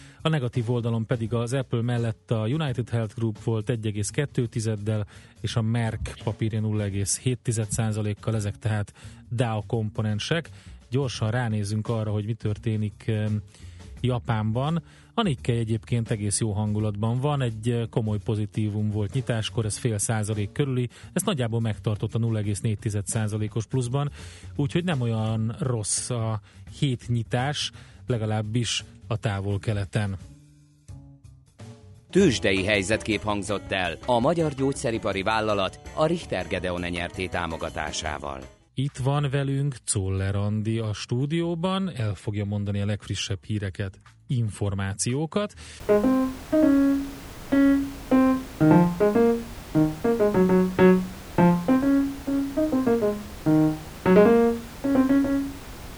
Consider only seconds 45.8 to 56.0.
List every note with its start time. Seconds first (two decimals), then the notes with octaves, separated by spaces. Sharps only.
45.89 G#3
46.03 C4
46.52 D#4
46.63 C#4
47.52 C#4
48.11 C4
48.60 D#3
48.71 F3
49.00 G#3
49.15 A#3
49.75 D#3
50.04 A#3
50.20 G#3
50.34 F#3
50.49 F#3
50.79 F#3
51.38 F3
51.68 C4
51.82 C#4
52.27 C#4
52.57 D#4
52.72 C4
52.87 A#3
53.02 G#3
53.46 D#3
54.06 F#3
54.16 G#3
54.25 A#3
54.84 C#4
54.95 C4
55.09 C#4
55.24 C#4